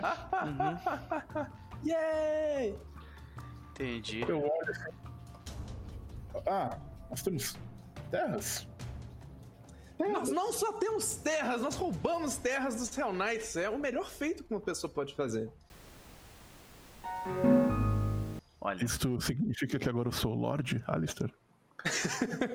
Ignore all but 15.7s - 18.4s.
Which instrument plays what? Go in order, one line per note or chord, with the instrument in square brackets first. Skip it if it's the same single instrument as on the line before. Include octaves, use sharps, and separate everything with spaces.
[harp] F#5 A#5
F#2 C#3
[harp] D#3 G#3 A3 [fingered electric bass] B3
[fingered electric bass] G#1 [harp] D#6